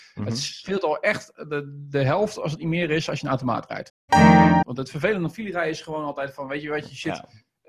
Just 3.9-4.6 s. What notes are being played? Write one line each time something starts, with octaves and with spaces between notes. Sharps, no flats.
F2 D#3 A3 D4 G5 A#5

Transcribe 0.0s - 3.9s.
-hmm. Het scheelt al echt de, de helft als het niet meer is als je een automaat rijdt.